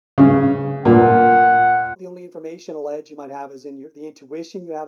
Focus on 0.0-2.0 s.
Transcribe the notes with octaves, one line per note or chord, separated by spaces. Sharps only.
C#3
A#2 F#5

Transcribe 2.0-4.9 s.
The only informational edge you might have is in your the intuition you have